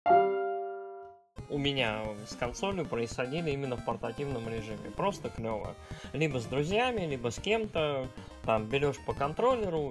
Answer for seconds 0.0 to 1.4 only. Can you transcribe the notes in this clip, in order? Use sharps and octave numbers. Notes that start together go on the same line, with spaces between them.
G3 F5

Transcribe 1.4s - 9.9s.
у меня с консолью происходили именно в портативном режиме. Просто клево. Либо с друзьями, либо с кем-то. Там берешь по контроллеру